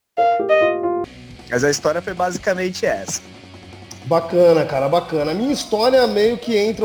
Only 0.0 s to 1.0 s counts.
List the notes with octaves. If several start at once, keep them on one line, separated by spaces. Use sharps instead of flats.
A#4 F5
G4
D#5
F4
F4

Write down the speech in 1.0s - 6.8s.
Mas a história foi basicamente essa. Bacana, cara, bacana. A minha história meio que entra